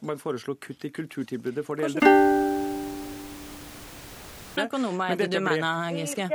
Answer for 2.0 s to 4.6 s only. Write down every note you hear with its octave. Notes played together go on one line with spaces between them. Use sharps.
D4 G4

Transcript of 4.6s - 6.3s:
Hvilke økonomer er det du mener, Giske?